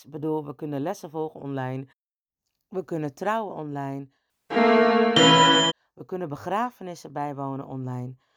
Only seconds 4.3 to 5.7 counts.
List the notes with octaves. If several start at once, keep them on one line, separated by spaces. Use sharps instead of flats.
A3 A#3
E3 C#4 B4 G7